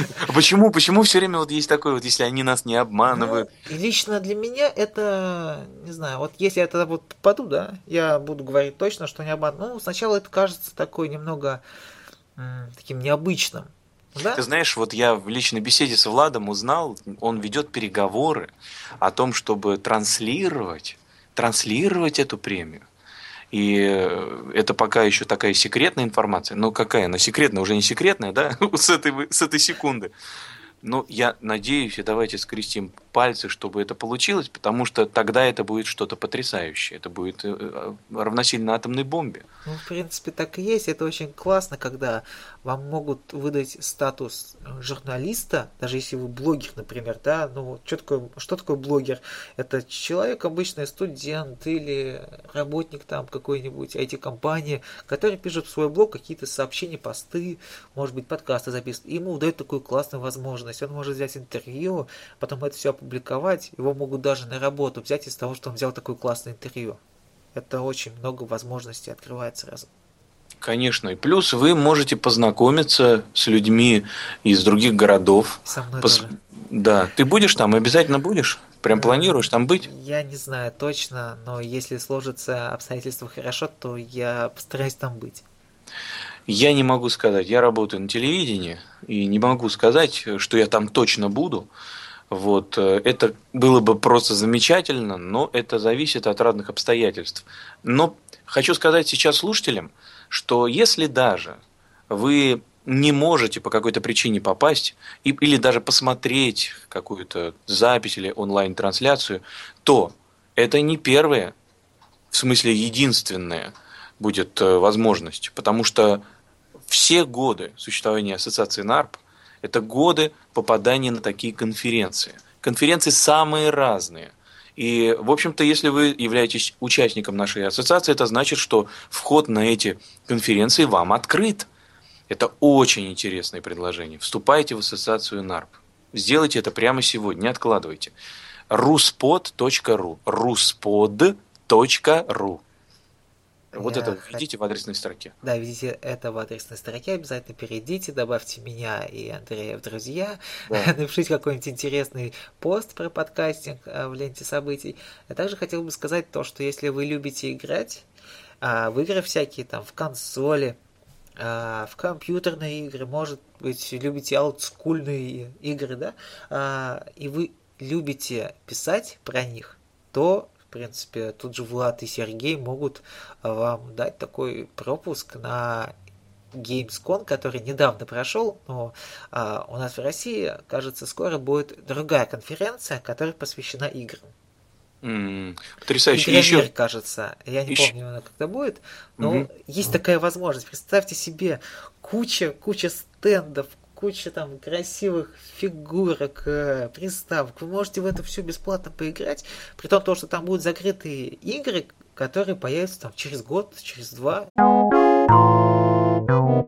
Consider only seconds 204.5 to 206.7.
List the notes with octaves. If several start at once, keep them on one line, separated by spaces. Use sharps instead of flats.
G#3 B3 F#5 G#5
C#4 F4 G#4
A2 E3 F4 A#5 C6
C3 B4
D#3 B3